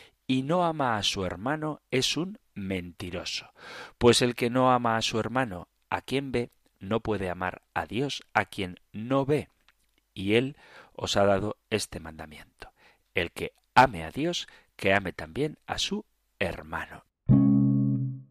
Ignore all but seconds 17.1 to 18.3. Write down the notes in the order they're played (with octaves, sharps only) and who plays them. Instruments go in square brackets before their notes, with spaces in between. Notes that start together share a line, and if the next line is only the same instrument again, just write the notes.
[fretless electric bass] C3 G#3 C#4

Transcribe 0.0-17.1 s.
y no ama a su hermano, es un mentiroso, pues el que no ama a su hermano, a quien ve, no puede amar a Dios a quien no ve. Y Él os ha dado este mandamiento. El que ame a Dios, que ame también a su hermano.